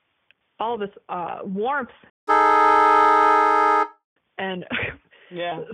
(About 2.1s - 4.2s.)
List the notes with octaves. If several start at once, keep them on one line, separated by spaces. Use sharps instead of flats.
D#4 G#4 A4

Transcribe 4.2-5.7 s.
and yeah.